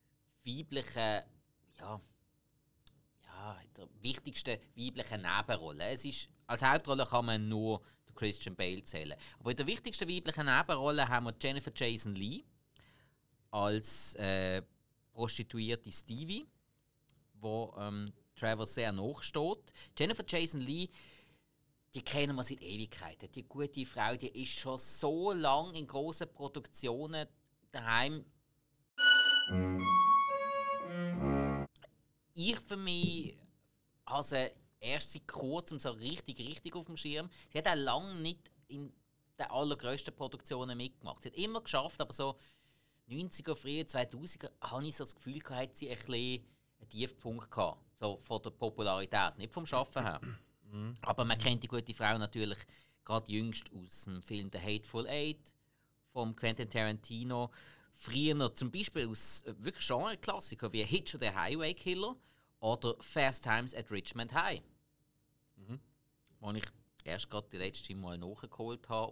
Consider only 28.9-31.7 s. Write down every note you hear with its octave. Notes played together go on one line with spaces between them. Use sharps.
F#6
F#2
C#6
C#5
F3
C#2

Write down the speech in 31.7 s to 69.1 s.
Ich für mich sie erst seit kurzem so richtig, richtig auf dem Schirm. Sie hat auch lange nicht in den allergrößten Produktionen mitgemacht. Sie hat immer geschafft, aber so 90er, frühe 2000er habe ich so das Gefühl, hat sie ein bisschen einen Tiefpunkt gehabt. So von der Popularität, nicht vom Schaffen her. Mhm. Aber man kennt die gute Frau natürlich gerade jüngst aus dem Film The Hateful Eight von Quentin Tarantino. Früher zum Beispiel aus äh, wirklich Genre-Klassikern wie Hitcher the Highway Killer oder Fast Times at Richmond High. Mhm. Wo ich erst gerade die letzte Mal nachgeholt habe.